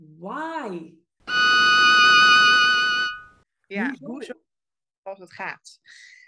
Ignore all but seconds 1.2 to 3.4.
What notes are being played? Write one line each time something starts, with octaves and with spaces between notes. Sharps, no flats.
D#6 F#6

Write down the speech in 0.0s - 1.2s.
why?